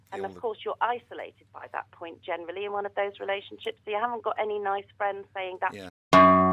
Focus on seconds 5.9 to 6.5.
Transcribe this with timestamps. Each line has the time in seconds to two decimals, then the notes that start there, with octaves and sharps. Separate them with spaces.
6.13 F#2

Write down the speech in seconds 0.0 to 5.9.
And yeah, of course, you're isolated by that point generally in one of those relationships. So you haven't got any nice friends saying that's yeah.